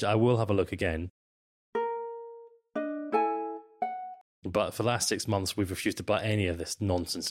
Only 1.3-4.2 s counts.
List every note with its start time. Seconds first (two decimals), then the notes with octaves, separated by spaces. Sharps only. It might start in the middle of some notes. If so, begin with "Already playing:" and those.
1.75 A#4
2.75 D4 D#5
3.12 E4 A4 G#5
3.82 F#5